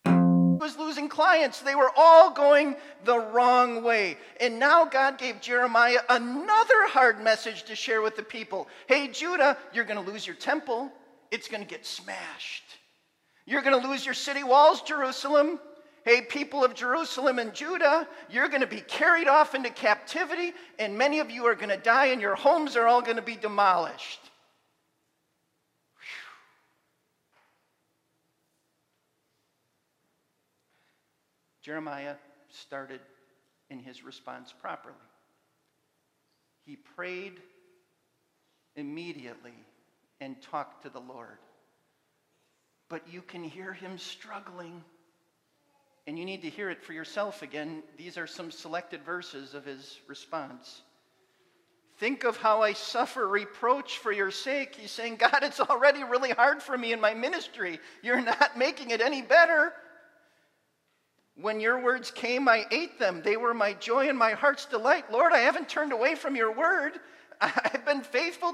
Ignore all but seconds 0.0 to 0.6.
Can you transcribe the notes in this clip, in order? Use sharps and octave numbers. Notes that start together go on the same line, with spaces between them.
F2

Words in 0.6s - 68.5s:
was losing clients. They were all going the wrong way. And now God gave Jeremiah another hard message to share with the people Hey, Judah, you're going to lose your temple, it's going to get smashed. You're going to lose your city walls, Jerusalem. Hey, people of Jerusalem and Judah, you're going to be carried off into captivity, and many of you are going to die, and your homes are all going to be demolished. Jeremiah started in his response properly. He prayed immediately and talked to the Lord. But you can hear him struggling. And you need to hear it for yourself again. These are some selected verses of his response. Think of how I suffer reproach for your sake. He's saying, God, it's already really hard for me in my ministry. You're not making it any better. When your words came, I ate them. They were my joy and my heart's delight. Lord, I haven't turned away from your word. I've been faithful